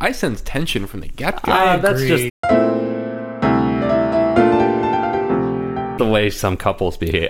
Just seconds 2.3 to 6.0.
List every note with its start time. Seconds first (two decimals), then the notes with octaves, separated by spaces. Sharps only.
2.43 F5
2.49 A#2 A3 C4 E4 E5
3.42 D2 C3 G3 E4 E5
3.82 D5
3.89 E4 E5
4.12 E4 E5
4.36 A#2 A3 D4 F4 F5
4.52 A5
4.59 G4 G5
4.83 A5
4.93 G5
5.03 F5
5.13 G4 G5
5.29 D2 C3 F3
5.76 G4 G5